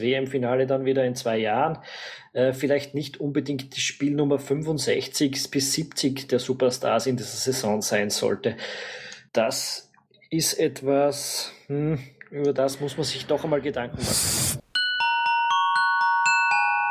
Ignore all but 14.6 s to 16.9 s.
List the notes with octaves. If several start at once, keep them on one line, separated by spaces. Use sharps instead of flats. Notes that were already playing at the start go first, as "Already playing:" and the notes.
F#6 F#7
A#5
A#5
C#6
F#6
A#5
F#6 E7
G#5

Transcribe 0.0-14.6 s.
WM-Finale dann wieder in zwei Jahren äh, vielleicht nicht unbedingt die Spiel Nummer 65 bis 70 der Superstars in dieser Saison sein sollte. Das ist etwas, hm, über das muss man sich doch einmal Gedanken machen.